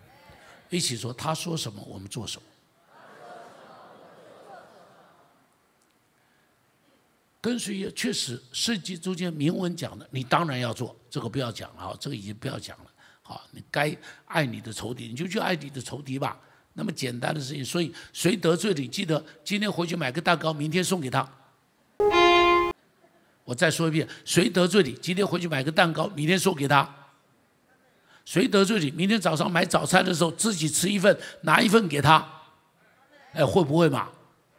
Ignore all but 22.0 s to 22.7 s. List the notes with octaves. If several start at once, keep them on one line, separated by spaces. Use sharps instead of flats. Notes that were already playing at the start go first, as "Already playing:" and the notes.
Already playing: G#4
F4